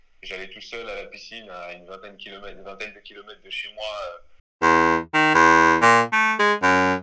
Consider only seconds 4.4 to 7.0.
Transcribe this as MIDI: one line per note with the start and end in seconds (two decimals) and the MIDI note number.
4.62 4.97 40
5.14 5.33 51
5.34 5.76 40
5.82 6.01 46
6.12 6.33 57
6.39 6.53 56
6.63 6.94 42